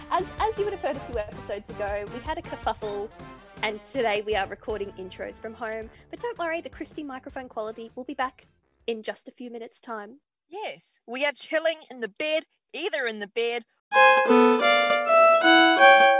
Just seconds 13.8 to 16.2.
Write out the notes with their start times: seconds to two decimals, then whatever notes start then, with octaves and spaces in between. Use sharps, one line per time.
13.93 C5 G#5
14.27 B3 A4
14.62 D5 F5
15.07 E5
15.42 E4 F#5
15.78 C#5 G5